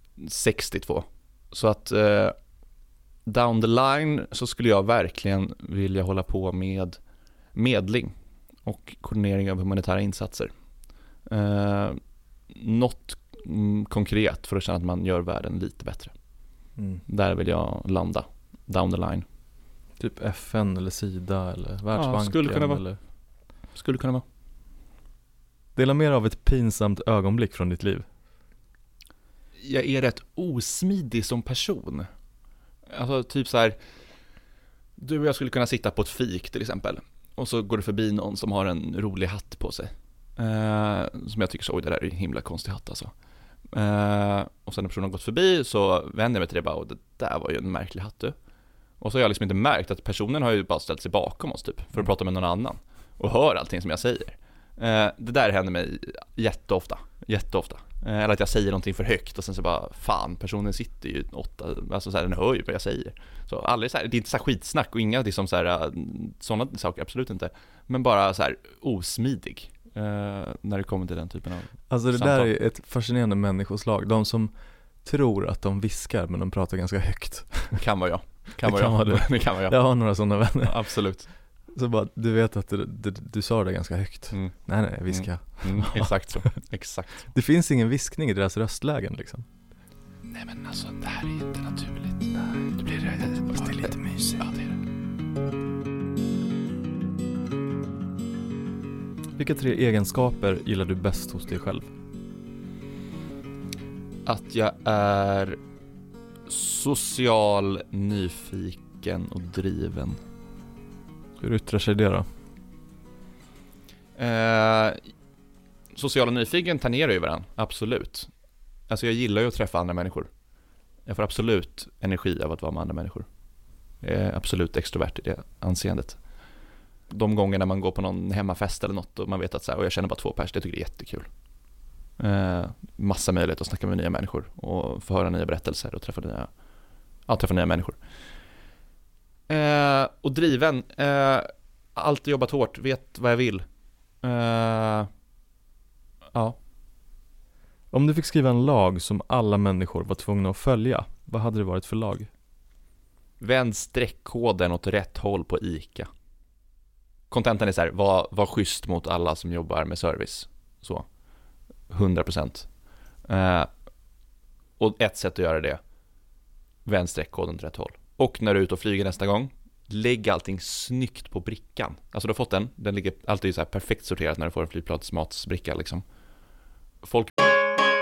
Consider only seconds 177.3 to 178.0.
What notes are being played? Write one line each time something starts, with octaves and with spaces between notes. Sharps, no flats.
G#3 C#5
G#3 C#5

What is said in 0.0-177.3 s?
62. Så att down the line så skulle jag verkligen vilja hålla på med medling och koordinering av humanitära insatser. Eh, något mm, konkret för att känna att man gör världen lite bättre. Mm. Där vill jag landa, down the line. Typ FN eller Sida eller Världsbanken skulle kunna vara. eller Skulle kunna vara. Dela mer av ett pinsamt ögonblick från ditt liv. Jag är rätt osmidig som person. Alltså typ så här. Du och jag skulle kunna sitta på ett fik till exempel. Och så går det förbi någon som har en rolig hatt på sig. Eh, som jag tycker så, oj det där är en himla konstig hatt alltså. Eh, och sen när personen har gått förbi så vänder jag mig till det och bara, och det där var ju en märklig hatt du. Och så har jag liksom inte märkt att personen har ju bara ställt sig bakom oss typ, för att prata med någon annan. Och hör allting som jag säger. Eh, det där händer mig jätteofta, jätteofta. Eh, eller att jag säger någonting för högt och sen så bara, fan personen sitter ju åtta, alltså så här, den hör ju vad jag säger. Så aldrig så här, det är inte så här skitsnack och inga liksom så här, sådana saker, absolut inte. Men bara så här osmidig. Eh, när det kommer till den typen av Alltså det Samtal. där är ett fascinerande människoslag. De som tror att de viskar men de pratar ganska högt. Kan vara jag. Kan Det vara kan jag. vara du. det kan vara jag. Jag har några sådana vänner. Absolut. Så bara, du vet att du, du, du sa det ganska högt. Mm. Nej nej, jag viskar. Mm, exakt så. Exakt. Det finns ingen viskning i deras röstlägen liksom. Nej men alltså det här är inte naturligt. Nej, då blir det, fast det är lite mysigt. Ja, det är det. Vilka tre egenskaper gillar du bäst hos dig själv? Att jag är social, nyfiken och driven. Hur yttrar sig det då? Eh, sociala nyfiken tangerar ju varandra, absolut. Alltså jag gillar ju att träffa andra människor. Jag får absolut energi av att vara med andra människor. Jag är absolut extrovert i det anseendet. De gångerna man går på någon hemmafest eller något och man vet att så här, och jag känner bara två pers, det tycker jag är jättekul. Eh, massa möjlighet att snacka med nya människor och få höra nya berättelser och träffa nya, ja, träffa nya människor. Eh, och driven, eh, alltid jobbat hårt, vet vad jag vill. Eh, ja, Om du fick skriva en lag som alla människor var tvungna att följa, vad hade det varit för lag? vänd streckkoden åt rätt håll på ICA. Kontentan är så här, var, var schysst mot alla som jobbar med service. Så. 100%. Eh, och ett sätt att göra det, vänd streckkoden åt rätt håll. Och när du är ute och flyger nästa gång, lägg allting snyggt på brickan. Alltså du har fått den, den ligger alltid så här perfekt sorterat när du får en flygplatsmatsbricka liksom. folk